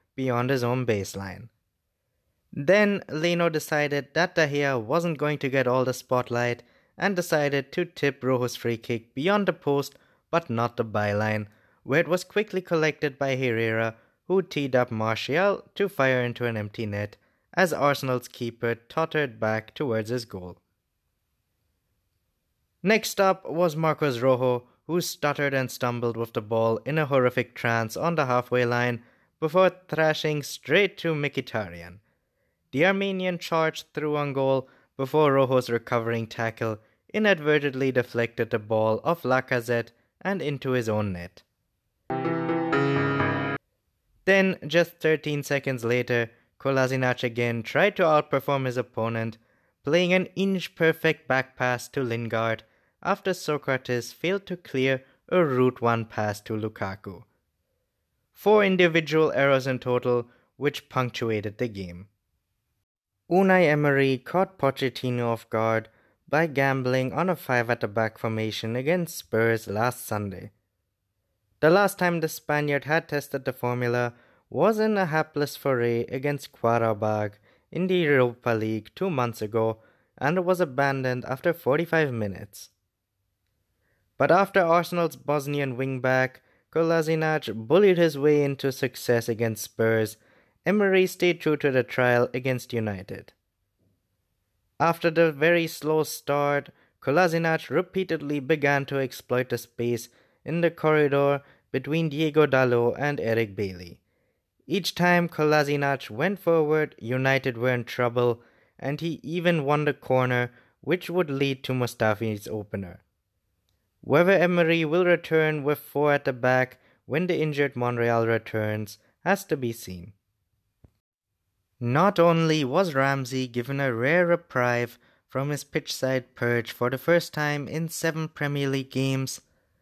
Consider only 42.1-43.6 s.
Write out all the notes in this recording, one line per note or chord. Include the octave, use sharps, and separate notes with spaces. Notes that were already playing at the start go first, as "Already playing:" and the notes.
Already playing: C3 E3
E3
E3
C#3
G#1
G#1